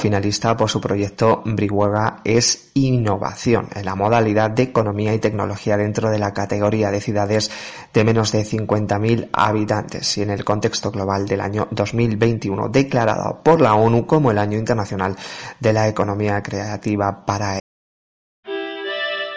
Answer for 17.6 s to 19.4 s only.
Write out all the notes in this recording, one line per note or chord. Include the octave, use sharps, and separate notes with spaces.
E4 G4
D5 E5